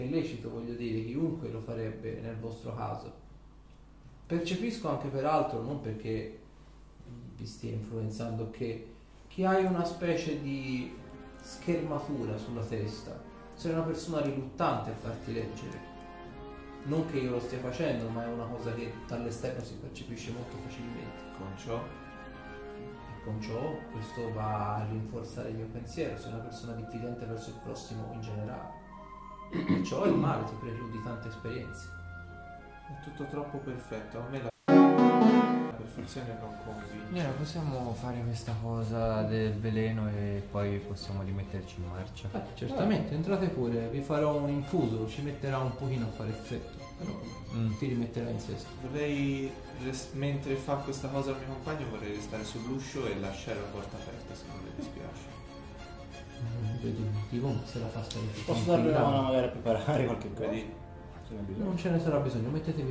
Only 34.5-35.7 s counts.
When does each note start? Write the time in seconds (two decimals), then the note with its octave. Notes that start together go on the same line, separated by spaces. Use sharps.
34.68 D#3 F#3 C#4
34.98 B3
35.21 A3
35.28 B3